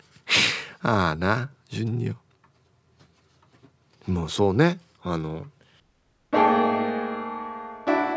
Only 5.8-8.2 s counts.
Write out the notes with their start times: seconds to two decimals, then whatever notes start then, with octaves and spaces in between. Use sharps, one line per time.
6.33 G#2 A3 A#3 G#4 A4 G5
7.87 D4 E4 F#4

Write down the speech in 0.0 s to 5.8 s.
あな。順によ。もうそうね。あの